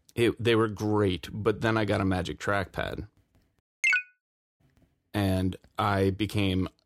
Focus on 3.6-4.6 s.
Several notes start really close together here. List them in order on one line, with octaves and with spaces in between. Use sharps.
C7 E7 C#7 F#6 D#7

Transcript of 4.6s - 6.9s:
and I became